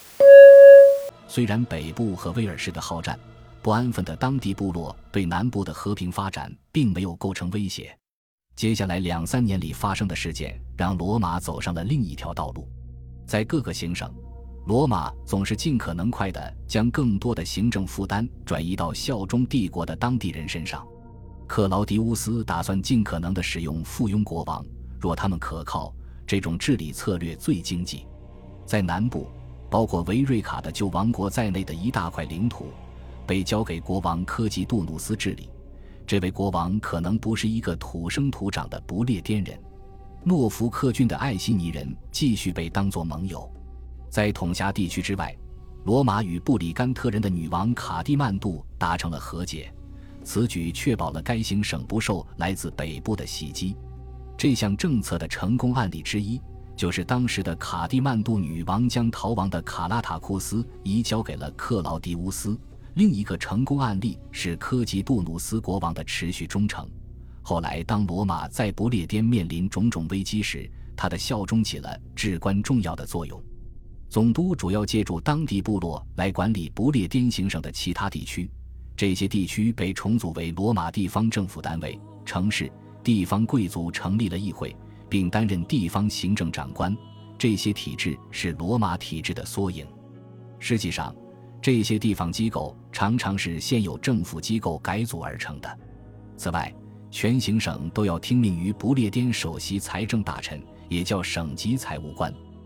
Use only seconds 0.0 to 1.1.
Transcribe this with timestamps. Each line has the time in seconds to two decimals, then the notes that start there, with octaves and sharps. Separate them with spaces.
0.20 C#5